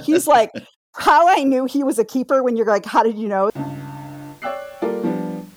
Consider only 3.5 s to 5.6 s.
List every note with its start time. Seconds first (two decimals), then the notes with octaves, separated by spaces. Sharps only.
3.55 C#2 G2
4.42 C#5 D5 G5 E6 F#6 C7
4.82 G3 A#3 F4 A4 A#4 D5
5.04 F3 G3 B3 D4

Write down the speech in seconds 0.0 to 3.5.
He's like, how I knew he was a keeper when you're like, how did you know?